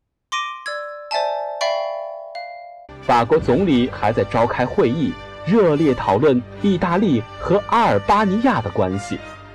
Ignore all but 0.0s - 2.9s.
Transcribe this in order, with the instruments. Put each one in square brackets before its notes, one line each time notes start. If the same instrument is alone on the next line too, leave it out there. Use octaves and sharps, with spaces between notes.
[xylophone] C6 D6 A#6 D7 D#7
D5 E6 G#6
C5 D5 E5 G#5 A5
D5 E5 F5 G5 B5 C#6
F5